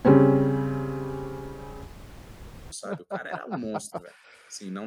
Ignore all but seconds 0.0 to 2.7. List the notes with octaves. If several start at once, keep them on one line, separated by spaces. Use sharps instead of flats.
C#3 G3 C4 C#4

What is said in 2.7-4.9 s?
sabe? O cara era um monstro, velho. Sim, não